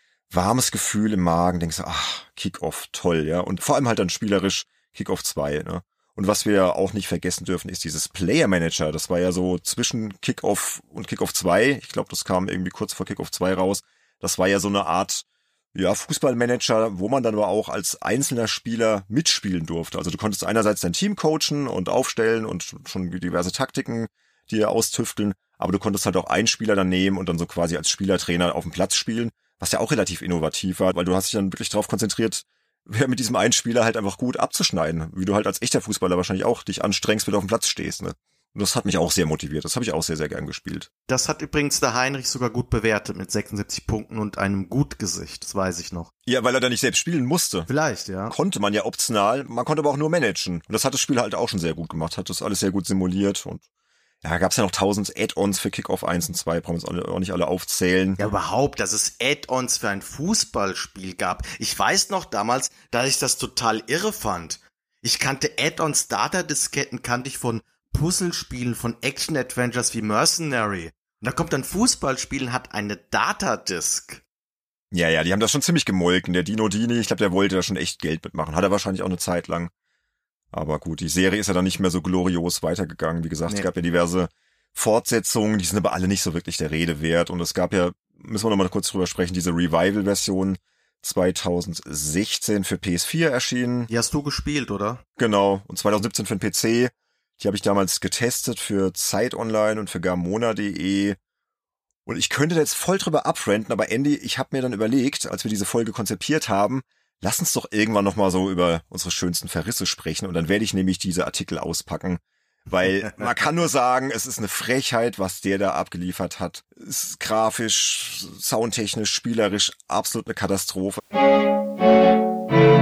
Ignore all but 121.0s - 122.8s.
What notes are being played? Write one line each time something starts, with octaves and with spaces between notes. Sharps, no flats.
G#3 C#4 G#4
F#3 A3 C#4 F#4
C#3 E3 A3 E4